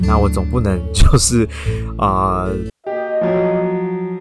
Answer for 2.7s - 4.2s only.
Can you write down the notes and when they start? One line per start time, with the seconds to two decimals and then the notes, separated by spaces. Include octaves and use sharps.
2.87 A#3 F#4 G4 D#5
3.21 F3 F#3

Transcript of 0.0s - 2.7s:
那我总不能就是啊、 呃，